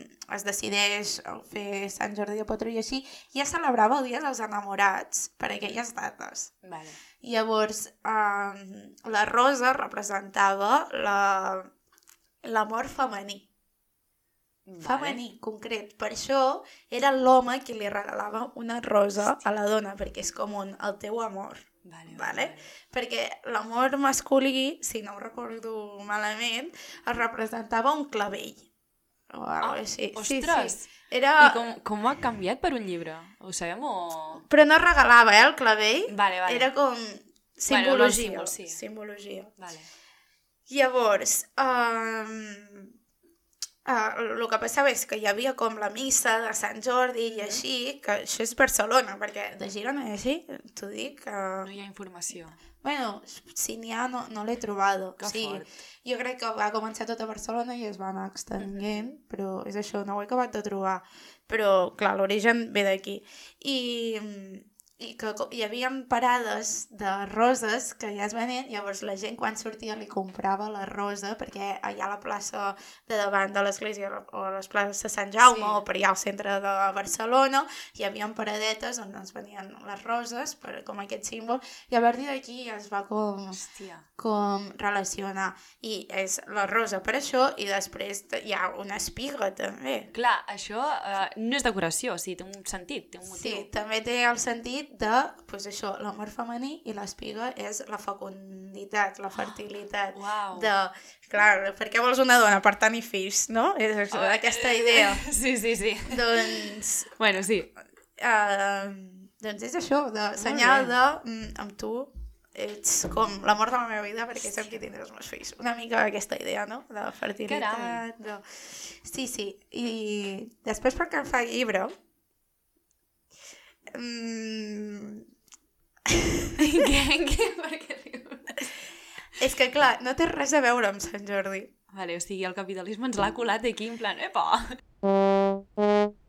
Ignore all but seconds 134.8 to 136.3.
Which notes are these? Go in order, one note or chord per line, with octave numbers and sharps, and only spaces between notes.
G3
G#3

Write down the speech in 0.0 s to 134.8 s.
es decideix fer Sant Jordi de patró i així, ja celebrava el Dia dels Enamorats per aquelles dates. Vale. Llavors, uh, la rosa representava la- l'amor femení. Femení, concret. Per això era l'home qui li regalava una rosa a la dona, perquè és com un el teu amor. Vale, Vale? Perquè l'amor masculí, si no ho recordo malament, es representava un clavell. O alguna Ah, així. ostres! Sí, sí. Era... I com, com ha canviat per un llibre? Ho sabem o...? Però no regalava, eh, el clavell. Vale, vale. Era com Bueno, simbologia. el símbol, sí. Simbologia. Vale. Llavors, um, uh, el que passava és que hi havia com la missa de Sant Jordi i així, que això és Barcelona, perquè de Girona i així, t'ho dic, que... No hi ha informació. Bueno, si n'hi ha, no, no l'he trobat. Que sigui, fort. jo crec que va començar tot a Barcelona i es va anar extenguent, però és això, no ho he acabat de trobar. Però, clar, l'origen ve d'aquí. I, i que hi havia parades de roses que ja es venien, llavors la gent quan sortia li comprava la rosa, perquè allà a la plaça de davant de l'església o a les places de Sant Jaume Sí. o per allà al centre de Barcelona hi havia paradetes on ens venien les roses per, com aquest símbol i a partir d'aquí es va com Hòstia. com relacionar i és la rosa per això i després hi ha una espiga també Clar, això uh, no és decoració, o sigui, té un sentit, té un Sí, motiu. també té el sentit de, pues això, l'amor femení i l'espiga és la fecunditat, la fertilitat. Uau. De, clar, per què vols una dona? Per tenir fills, no? És això, aquesta idea. Sí, sí, sí. doncs, Bueno, sí. uh, doncs és això, de senyal de mm, amb tu ets com l'amor de la meva vida perquè és amb qui tindré els meus fills. Una mica aquesta idea, no? De fertilitat. De... Sí, sí. I després perquè em fa llibre... Mm... què? què? Per què rius? És que, clar, no té res a veure amb Sant Jordi. Vale, o sigui, el capitalisme ens l'ha colat aquí en plan, epa,